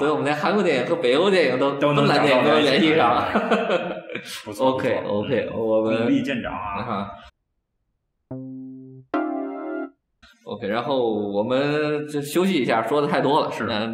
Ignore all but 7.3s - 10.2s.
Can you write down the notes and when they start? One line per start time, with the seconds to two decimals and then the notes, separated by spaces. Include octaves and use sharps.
8.31 C3
9.14 C#4 D#4 F4 G4 E5 F5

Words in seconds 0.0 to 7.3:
所以我们连韩国电影和北欧电影都都能电影都联系上 了。不错，OK，OK，我们功力见长啊。